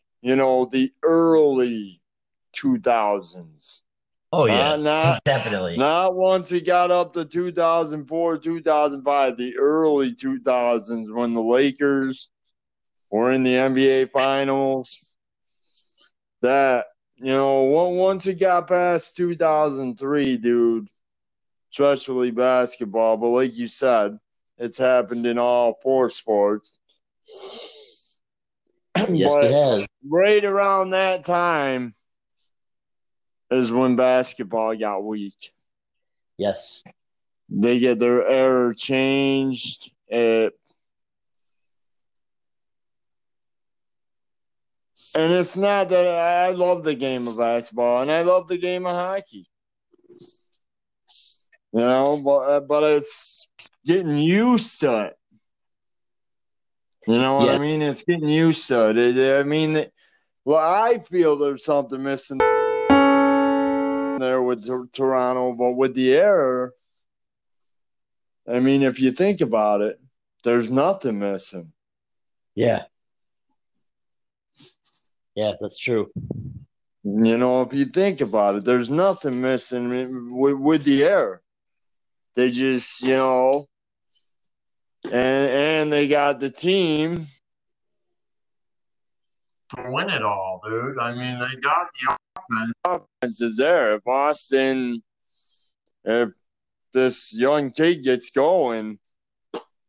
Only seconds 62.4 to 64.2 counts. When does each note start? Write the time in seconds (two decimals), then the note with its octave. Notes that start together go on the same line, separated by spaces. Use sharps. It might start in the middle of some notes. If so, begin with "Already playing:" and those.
Already playing: A4 B4
62.90 C#4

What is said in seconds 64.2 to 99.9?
there with Toronto, but with the error, I mean, if you think about it, there's nothing missing. Yeah. Yeah, that's true. You know, if you think about it, there's nothing missing with, with the air. They just, you know, and and they got the team to win it all, dude. I mean, they got the offense. Offense is there. If Austin, if this young kid gets going,